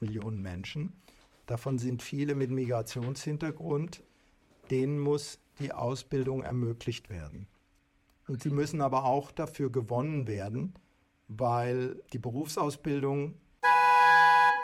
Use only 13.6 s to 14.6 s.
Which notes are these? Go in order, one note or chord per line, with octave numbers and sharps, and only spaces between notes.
B4 G#5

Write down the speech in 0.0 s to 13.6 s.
Millionen Menschen. Davon sind viele mit Migrationshintergrund. Denen muss die Ausbildung ermöglicht werden. Und sie müssen aber auch dafür gewonnen werden, weil die Berufsausbildung